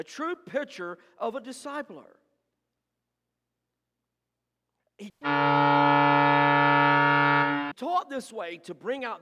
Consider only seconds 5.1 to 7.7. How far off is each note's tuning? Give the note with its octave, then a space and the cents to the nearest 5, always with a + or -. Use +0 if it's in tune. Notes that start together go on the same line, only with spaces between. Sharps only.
D3 -35 A#4 +0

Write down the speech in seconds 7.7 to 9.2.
taught this way to bring out